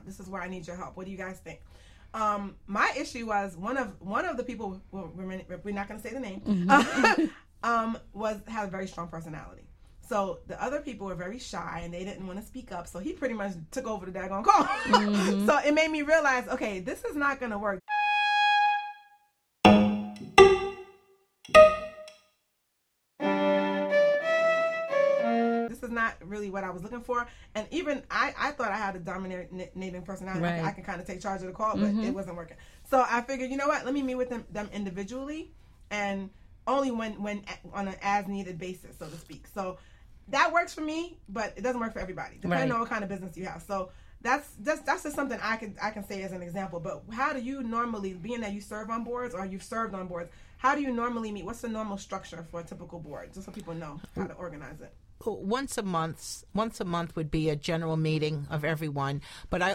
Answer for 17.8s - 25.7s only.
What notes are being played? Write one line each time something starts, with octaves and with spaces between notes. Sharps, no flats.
G#5
G#2
G4
D#5
G3 D4
D5
E5
C#5 D5
A#3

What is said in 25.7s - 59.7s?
This is not really what I was looking for. And even I, I thought I had a dominating personality. I, can, Right. Mm-hmm. I can kind of take charge of the call, but it wasn't working. So I figured, you know what? Let me meet with them, them individually and only when when on an as needed basis, so to speak. So that works for me, but it doesn't work for everybody, depending Right. on what kind of business you have. So that's just that's just something I can I can say as an example. But how do you normally, being that you serve on boards or you've served on boards, how do you normally meet? What's the normal structure for a typical board, just so people know how to organize it? once a month once a month would be a general meeting of everyone but i